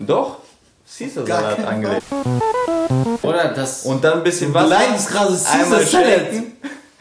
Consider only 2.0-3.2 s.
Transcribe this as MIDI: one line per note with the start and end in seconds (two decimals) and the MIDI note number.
2.12 2.22 61
2.25 2.39 47
2.40 2.51 69
2.54 2.65 71
2.68 2.87 64
2.90 3.03 48
3.05 3.16 58